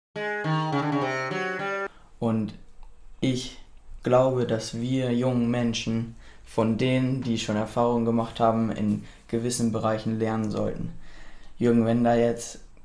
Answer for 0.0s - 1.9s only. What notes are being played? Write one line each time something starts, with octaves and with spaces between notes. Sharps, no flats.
G#3
D#3
C#3
D3
C#3
C3
F#3
G3